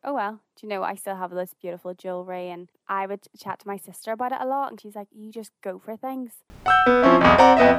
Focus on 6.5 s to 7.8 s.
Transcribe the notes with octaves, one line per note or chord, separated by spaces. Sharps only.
F#5 E6 G6
B3
F3 C4 C#4 E4
B1 E2
C4 D5 F#5 A#5
F2 B3 D#5 E5